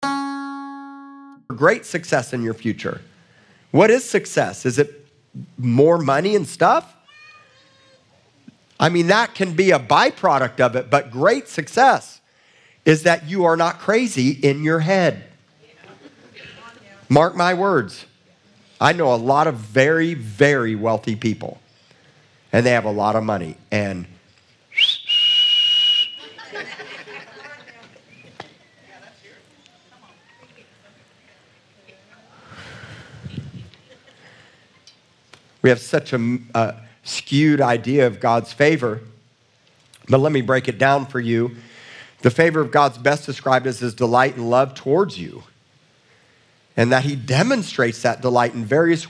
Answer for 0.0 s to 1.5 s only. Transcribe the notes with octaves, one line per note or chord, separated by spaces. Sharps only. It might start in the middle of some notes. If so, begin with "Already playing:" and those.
C#4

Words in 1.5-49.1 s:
great success in your future. What is success? Is it more money and stuff? I mean, that can be a byproduct of it, but great success is that you are not crazy in your head. Mark my words. I know a lot of very, very wealthy people, and they have a lot of money, and We have such a, a skewed idea of God's favor. But let me break it down for you. The favor of God's best described as his delight and love towards you. And that he demonstrates that delight in various